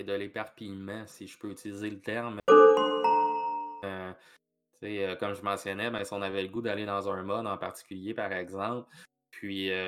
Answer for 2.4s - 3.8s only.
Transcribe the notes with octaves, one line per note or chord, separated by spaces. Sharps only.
D4 A4 C5 D6
C6
A#5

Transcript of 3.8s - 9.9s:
Euh, euh, comme je mentionnais, ben, si on avait le goût d'aller dans un mode en particulier, par exemple, puis